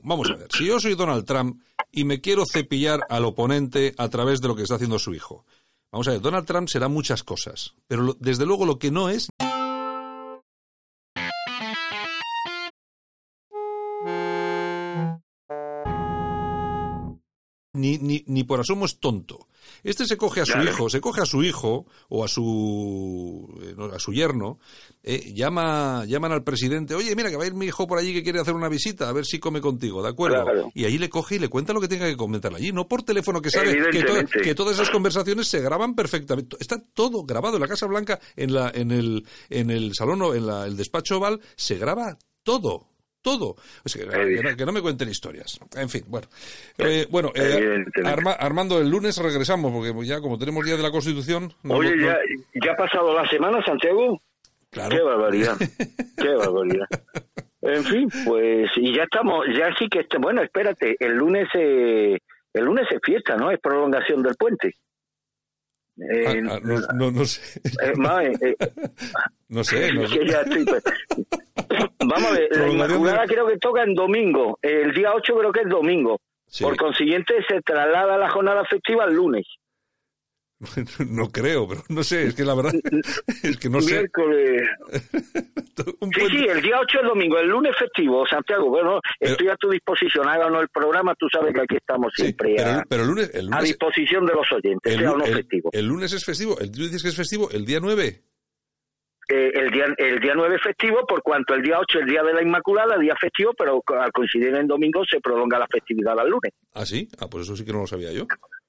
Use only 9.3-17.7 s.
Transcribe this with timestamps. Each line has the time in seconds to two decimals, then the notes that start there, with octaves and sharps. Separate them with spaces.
9.40 C4 A4
11.17 F2
11.30 F5
11.48 B3
11.61 A3
11.74 E4
11.92 G#3
12.05 E4
12.22 A#5
12.47 F4
13.54 G#4
14.03 F3
14.95 E3
15.50 D3
15.85 D1 E2 F3 G#4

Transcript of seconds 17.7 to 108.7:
ni, ni, ni por asomo es tonto. Este se coge a su hijo, se coge a su hijo o a su eh, a su yerno, eh, llama llaman al presidente, oye, mira que va a ir mi hijo por allí que quiere hacer una visita, a ver si come contigo, ¿de acuerdo? Y ahí le coge y le cuenta lo que tenga que comentar allí, no por teléfono que sabe que, que, todas esas conversaciones se graban perfectamente. Está todo grabado en la Casa Blanca, en la en el en el salón o en la, el despacho oval, se graba todo todo. que, no, me cuenten historias. En fin, bueno. Eh, bueno, eh, Armando, el lunes regresamos, porque ya como tenemos día de la Constitución... Oye, ya, ya ha pasado la semana, Santiago. Claro. Qué barbaridad, qué barbaridad. En fin, pues, y ya estamos, ya sí que, este, bueno, espérate, el lunes, eh, el lunes es fiesta, ¿no? Es prolongación del puente. Eh, ah, ah, no, no, sé. Eh, eh, no sé. Pues. Vamos a ver, la Inmaculada creo que toca en domingo. El día 8 creo que es domingo. Por consiguiente, se traslada la jornada festiva el lunes. No creo, pero no sé, es que la verdad es que no sé. sí, sí, el día 8 es domingo, el lunes festivo, Santiago. Bueno, estoy a tu disposición, háganos el programa, tú sabes que aquí estamos siempre pero, el, lunes, a disposición de los oyentes, el, sea o no festivo. El lunes es festivo, ¿tú dices que es festivo el día 9? Eh, el día el día 9 festivo, por cuanto el día 8 el día de la Inmaculada, día festivo, pero al coincidir en domingo se prolonga la festividad al lunes. ¿Ah, sí? Ah, pues eso sí que no lo sabía yo.